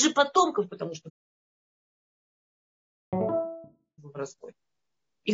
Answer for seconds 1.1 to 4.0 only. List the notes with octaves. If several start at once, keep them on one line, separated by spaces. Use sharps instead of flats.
F#3
A3
E4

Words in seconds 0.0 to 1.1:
же потомков, потому что